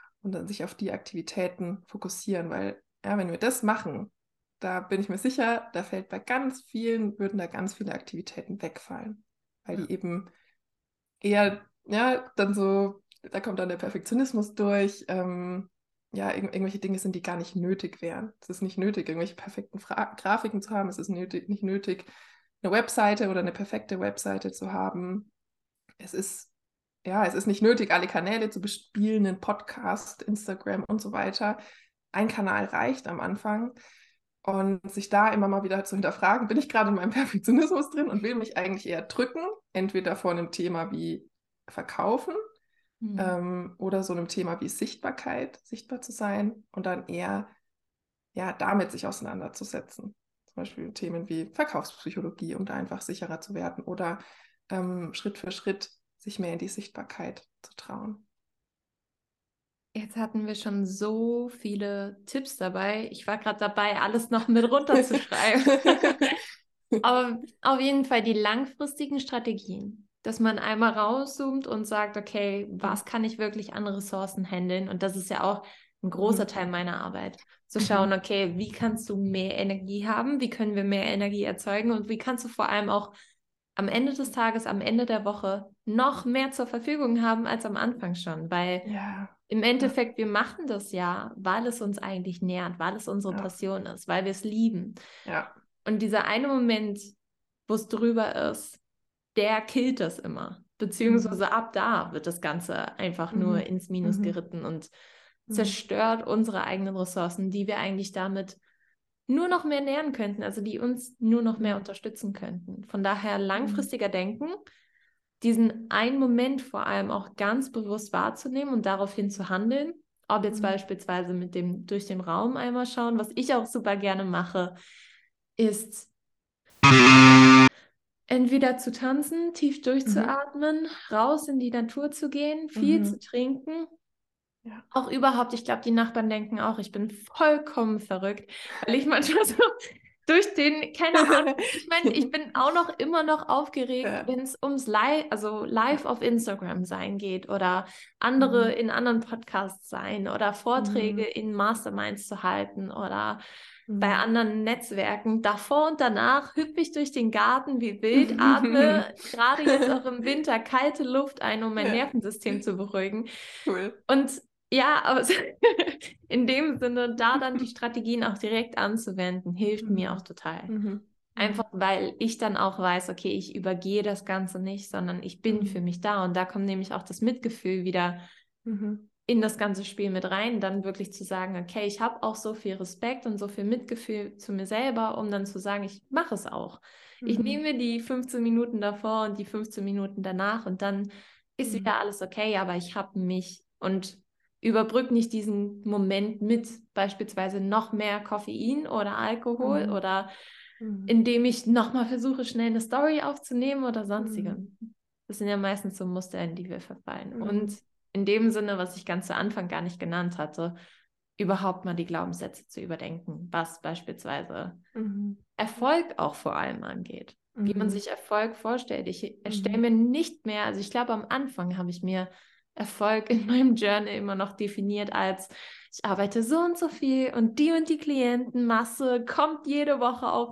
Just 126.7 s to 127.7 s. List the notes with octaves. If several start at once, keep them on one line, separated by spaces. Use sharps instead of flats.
C#3
C3
B2
C3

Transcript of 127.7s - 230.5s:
entweder zu tanzen, tief durchzuatmen, mhm. raus in die Natur zu gehen, viel mhm. zu trinken. Ja. Auch überhaupt, ich glaube, die Nachbarn denken auch, ich bin vollkommen verrückt, weil ich manchmal so durch den, keine Ahnung, ich meine, ich bin auch noch immer noch aufgeregt, ja. wenn es ums Live, also live auf Instagram sein geht oder andere mhm. in anderen Podcasts sein oder Vorträge mhm. in Masterminds zu halten oder mhm. bei anderen Netzwerken. Davor und danach hüpfe ich durch den Garten wie wild, atme gerade jetzt auch im Winter kalte Luft ein, um mein ja. Nervensystem zu beruhigen. Cool. Und ja, aber in dem Sinne, da dann die Strategien auch direkt anzuwenden, hilft mhm. mir auch total. Mhm. mhm. Einfach weil ich dann auch weiß, okay, ich übergehe das Ganze nicht, sondern ich bin mhm. für mich da. Und da kommt nämlich auch das Mitgefühl wieder mhm. in das ganze Spiel mit rein, dann wirklich zu sagen, okay, ich habe auch so viel Respekt und so viel Mitgefühl zu mir selber, um dann zu sagen, ich mache es auch. Ich mhm. nehme die 15 Minuten davor und die 15 Minuten danach und dann ist wieder alles okay, aber ich habe mich und überbrück nicht diesen Moment mit beispielsweise noch mehr Koffein oder Alkohol mhm. oder mhm. indem ich nochmal versuche, schnell eine Story aufzunehmen oder sonstige. Mhm. Das sind ja meistens so Muster, in die wir verfallen. Mhm. Und in dem Sinne, was ich ganz zu Anfang gar nicht genannt hatte, überhaupt mal die Glaubenssätze zu überdenken, was beispielsweise mhm. Erfolg auch vor allem angeht. Wie man mhm. sich Erfolg vorstellt. Ich erstelle mir nicht mehr, also ich glaube, am Anfang habe ich mir Erfolg in meinem Journal immer noch definiert als ich arbeite so und so viel und die und die Klientenmasse kommt jede Woche auf